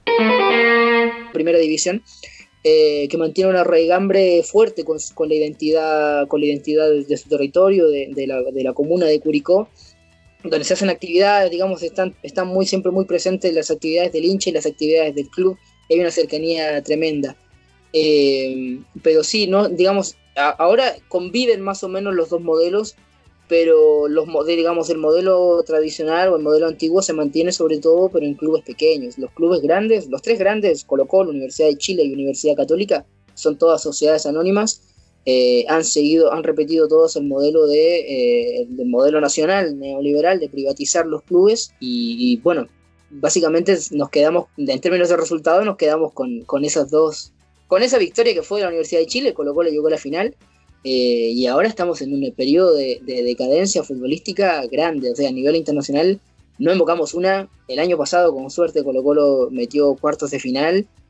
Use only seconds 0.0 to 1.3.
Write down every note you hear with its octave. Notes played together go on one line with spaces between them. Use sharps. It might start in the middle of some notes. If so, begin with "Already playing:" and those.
A#4
A3
B4
G4
A#3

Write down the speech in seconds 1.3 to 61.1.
primera división, eh, que mantiene una raigambre fuerte con, la identidad, con la identidad de, su territorio, de, la, comuna de Curicó, donde se hacen actividades, digamos, están, muy siempre muy presentes las actividades del hincha y las actividades del club, hay una cercanía tremenda. Eh, pero sí, no, digamos, ahora conviven más o menos los dos modelos, pero los digamos el modelo tradicional o el modelo antiguo se mantiene sobre todo pero en clubes pequeños. Los clubes grandes los tres grandes Colo Colo Universidad de Chile y Universidad Católica son todas sociedades anónimas eh, han seguido han repetido todos el modelo de eh, del modelo nacional neoliberal de privatizar los clubes y, bueno básicamente nos quedamos en términos de resultados nos quedamos con, con esas dos con esa victoria que fue de la Universidad de Chile Colo Colo llegó a la final eh, y ahora estamos en un periodo de, decadencia futbolística grande, o sea, a nivel internacional no invocamos una. El año pasado, con suerte, Colo Colo metió cuartos de final,